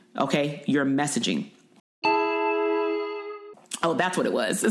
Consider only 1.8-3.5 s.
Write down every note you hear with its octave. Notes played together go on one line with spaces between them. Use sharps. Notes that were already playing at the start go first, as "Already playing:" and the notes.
E4 G#4 A5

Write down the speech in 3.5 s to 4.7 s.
Oh, that's what it was.